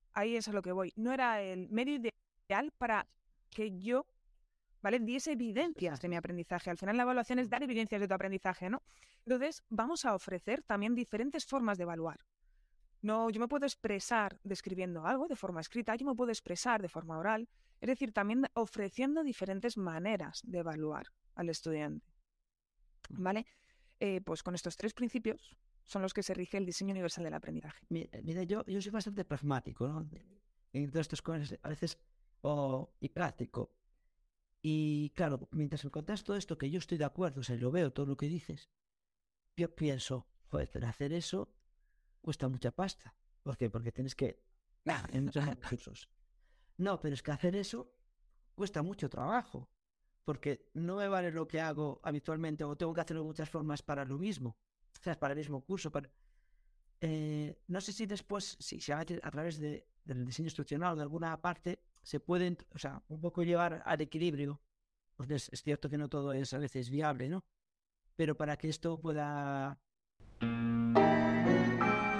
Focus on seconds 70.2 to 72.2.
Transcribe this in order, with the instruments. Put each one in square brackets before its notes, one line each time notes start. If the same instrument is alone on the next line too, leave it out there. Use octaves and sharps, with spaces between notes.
[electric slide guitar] A#2 A#3
[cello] E3 E4 [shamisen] D#4 G4 A4
[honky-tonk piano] F3 B3 C#4 [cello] F#4
[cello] G#3 G5 [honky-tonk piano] G#5 D6 E6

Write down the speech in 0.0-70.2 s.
Ahí es a lo que voy. No era el medio de para que yo ¿vale? Diese evidencias de mi aprendizaje. Al final la evaluación es dar evidencias de tu aprendizaje, ¿no? Entonces, vamos a ofrecer también diferentes formas de evaluar. No, yo me puedo expresar describiendo algo de forma escrita, yo me puedo expresar de forma oral, es decir, también ofreciendo diferentes maneras de evaluar al estudiante. ¿Vale? Eh, pues con estos tres principios son los que se rige el diseño universal del aprendizaje. Mira, yo, yo soy bastante pragmático, ¿no? En todas estas cosas, a veces y práctico. Y claro, mientras me contas todo esto, que yo estoy de acuerdo, o sea, lo veo todo lo que dices, yo pienso, joder, hacer eso cuesta mucha pasta. ¿Por qué? Porque tienes que... en muchos recursos. No, pero es que hacer eso cuesta mucho trabajo, porque no me vale lo que hago habitualmente o tengo que hacerlo de muchas formas para lo mismo, o sea, para el mismo curso. Para... Eh, no sé si después, si se a través de, del diseño instruccional o de alguna parte, se pueden, o sea, un poco llevar al equilibrio, porque es, cierto que no todo es a veces viable, ¿no? Pero para que esto pueda,